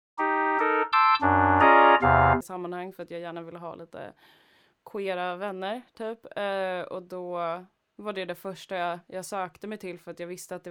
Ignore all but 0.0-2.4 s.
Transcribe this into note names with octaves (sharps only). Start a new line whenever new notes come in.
D#4 G4
D#4 A4 A#4
A5 C6 D6 E6 G6
F#2 D4
C#4 F4 G#4 D5 D#5 A#5
E2 C3 F5